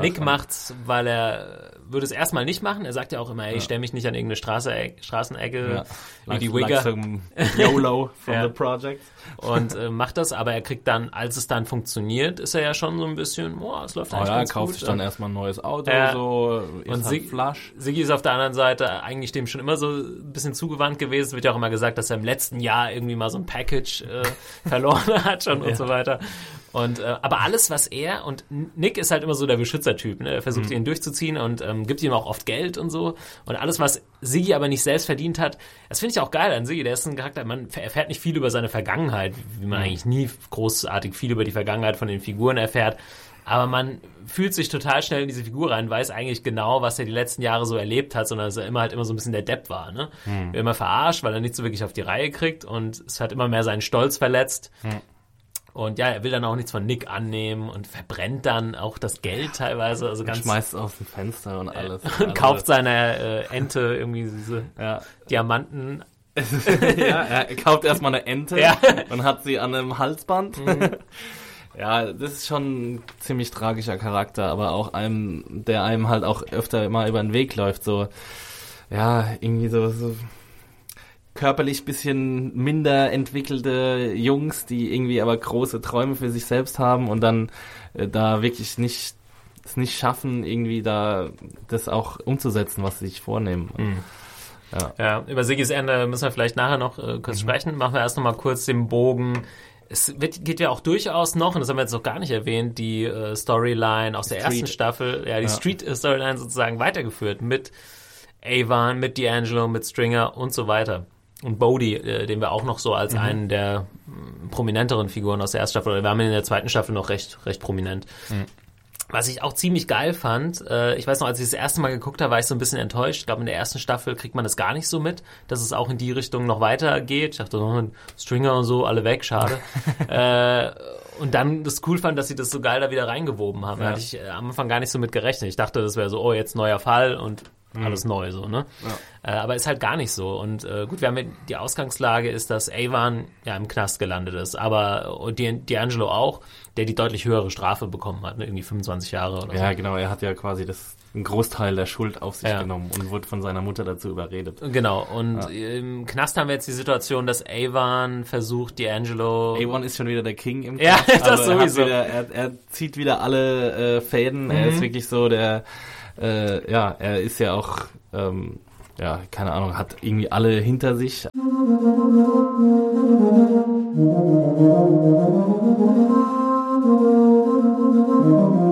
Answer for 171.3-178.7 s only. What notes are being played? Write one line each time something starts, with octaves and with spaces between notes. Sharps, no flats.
C4
C4
A#3
A#3
C4
A#3
C4
A#3
C4
A#3
G#3
A#3
A#3
D#3
F3
D#3
D3
D#3
F3
D#3
D#3
F3
G#3
G3
G#3
A#3
G#3
C4
A#3
C4
A#3
A#3
C4
A#3
C4
A#3
C4
D#3
G3
F3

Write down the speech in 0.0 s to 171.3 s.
Ja, Nick macht's, weil er würde es erstmal nicht machen. Er sagt ja auch immer, ey, ich stelle mich nicht an irgendeine Straße, Straßenecke ja. wie like, die Wigger. Like YOLO from the project. Und äh, macht das, aber er kriegt dann, als es dann funktioniert, ist er ja schon so ein bisschen, boah, es läuft oh, eigentlich ja, ganz er kauft gut. sich dann erstmal ein neues Auto, so, ist und halt Flash. Siggi ist auf der anderen Seite eigentlich dem schon immer so ein bisschen zugewandt gewesen. Es wird ja auch immer gesagt, dass er im letzten Jahr irgendwie mal so ein Package äh, verloren hat schon und so weiter. Und äh, aber alles, was er und Nick ist halt immer so der Beschützertyp, ne? Er versucht mhm. ihn durchzuziehen und ähm, gibt ihm auch oft Geld und so. Und alles, was Siggi aber nicht selbst verdient hat, das finde ich auch geil an Siggi. Der ist ein Charakter, man erfährt nicht viel über seine Vergangenheit, wie man mhm. eigentlich nie großartig viel über die Vergangenheit von den Figuren erfährt. Aber man fühlt sich total schnell in diese Figur rein, weiß eigentlich genau, was er die letzten Jahre so erlebt hat, sondern dass er immer halt immer so ein bisschen der Depp war, ne? Hm. Immer verarscht, weil er nicht so wirklich auf die Reihe kriegt und es hat immer mehr seinen Stolz verletzt. Hm. Und ja, er will dann auch nichts von Nick annehmen und verbrennt dann auch das Geld teilweise. Also ganz schmeißt aus dem Fenster und alles. und also kauft seiner äh, Ente irgendwie diese ja. Diamanten. ja, er kauft erstmal eine Ente ja. und hat sie an einem Halsband. Mhm. Ja, das ist schon ein ziemlich tragischer Charakter, aber auch einem, der einem halt auch öfter mal über den Weg läuft, so, ja, irgendwie so, so körperlich bisschen minder entwickelte Jungs, die irgendwie aber große Träume für sich selbst haben und dann äh, da wirklich nicht es nicht schaffen, irgendwie da das auch umzusetzen, was sie sich vornehmen. Mhm. Ja. ja, über Sigis Ende müssen wir vielleicht nachher noch äh, kurz mhm. sprechen. Machen wir erst noch mal kurz den Bogen. Es wird, geht ja auch durchaus noch, und das haben wir jetzt noch gar nicht erwähnt, die äh, Storyline aus Street. der ersten Staffel, ja, die ja. Street-Storyline sozusagen weitergeführt mit Avon, mit D'Angelo, mit Stringer und so weiter und Bodhi, äh, den wir auch noch so als mhm. einen der äh, prominenteren Figuren aus der ersten Staffel, oder wir haben ihn in der zweiten Staffel noch recht, recht prominent. Mhm. Was ich auch ziemlich geil fand, äh, ich weiß noch, als ich das erste Mal geguckt habe, war ich so ein bisschen enttäuscht. Ich glaube, in der ersten Staffel kriegt man das gar nicht so mit, dass es auch in die Richtung noch weitergeht. Ich dachte, oh, Stringer und so, alle weg, schade. äh, und dann das cool fand, dass sie das so geil da wieder reingewoben haben. Ja. Da hatte ich äh, am Anfang gar nicht so mit gerechnet. Ich dachte, das wäre so, oh, jetzt neuer Fall und mhm. alles neu so, ne? Ja. Äh, aber ist halt gar nicht so. Und äh, gut, wir haben die Ausgangslage ist, dass Avon ja im Knast gelandet ist, aber und D'Angelo auch, der die deutlich höhere Strafe bekommen hat, ne? irgendwie 25 Jahre oder ja, so. Ja, genau, er hat ja quasi das einen Großteil der Schuld auf sich Ja. genommen und wurde von seiner Mutter dazu überredet. Genau, und im Knast haben wir jetzt die Situation, dass Avon versucht, D'Angelo... A1 ist schon wieder der King im Ja, Cast, das also er sowieso. Wieder, er, er zieht wieder alle äh, Fäden. Er Mhm. ist wirklich so der, äh, ja, er ist ja auch, ähm, ja, keine Ahnung, hat irgendwie alle hinter sich.